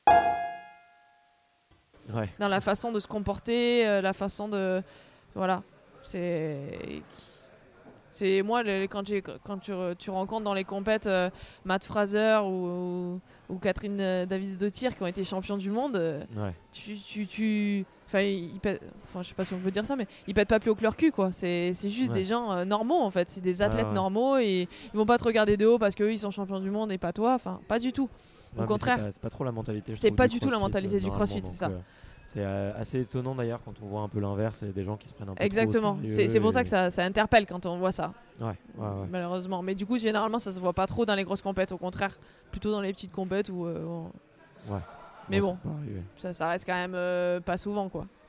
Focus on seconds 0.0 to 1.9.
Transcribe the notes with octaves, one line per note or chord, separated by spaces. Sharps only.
F5 G#5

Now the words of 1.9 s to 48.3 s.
Ouais. dans la façon de se comporter, euh, la façon de, voilà, c'est c'est moi quand tu, re- tu rencontres dans les compètes euh, Matt Fraser ou, ou, ou Catherine euh, Davis de tir qui ont été champions du monde euh, Ouais. tu tu tu enfin je sais pas si on peut dire ça mais ils pètent pas plus haut que leur cul quoi c'est juste Ouais. des gens euh, normaux en fait c'est des athlètes ouais. normaux et ils vont pas te regarder de haut parce qu'eux ils sont champions du monde et pas toi enfin pas du tout mais contraire. c'est pas, pas trop la mentalité. C'est pas du du tout la mentalité euh, du normalement, CrossFit, c'est ça. C'est euh, assez étonnant d'ailleurs quand on voit un peu l'inverse, et des gens qui se prennent un peu exactement c'est pour ça que ça, ça interpelle quand on voit ça Ouais, ouais, ouais. malheureusement mais du coup généralement ça se voit pas trop dans les grosses compètes au contraire plutôt dans les petites compètes où euh, on- Ouais. mais Bon, ça, ça reste quand même euh, pas souvent quoi